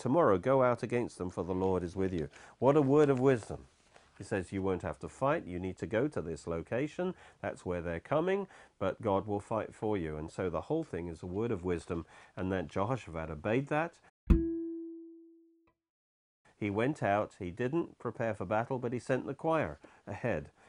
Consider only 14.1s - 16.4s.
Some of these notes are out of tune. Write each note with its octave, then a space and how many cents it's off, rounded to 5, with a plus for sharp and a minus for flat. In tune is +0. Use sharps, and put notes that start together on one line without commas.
E4 +10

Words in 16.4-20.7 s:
He went out. He didn't prepare for battle, but he sent the choir ahead.